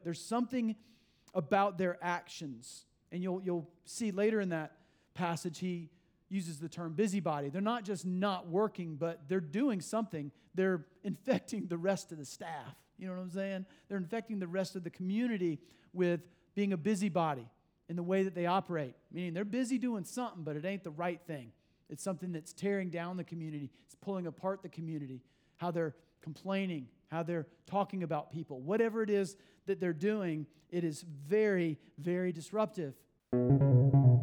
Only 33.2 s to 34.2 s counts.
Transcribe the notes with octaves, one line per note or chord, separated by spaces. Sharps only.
B2
C#3
C#3
B2
C#3
C#3
B2